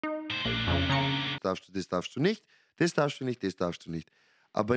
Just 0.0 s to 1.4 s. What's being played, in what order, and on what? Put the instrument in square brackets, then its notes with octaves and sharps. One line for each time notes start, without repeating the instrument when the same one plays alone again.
[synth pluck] D#4
[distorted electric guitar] A2 C5
[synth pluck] A#1 [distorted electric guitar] A#3 D4
[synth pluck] F2 C#3
C#3 A#5 C#7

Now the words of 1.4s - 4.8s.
darfst du, das darfst du nicht, das darfst du nicht, das darfst du nicht. Aber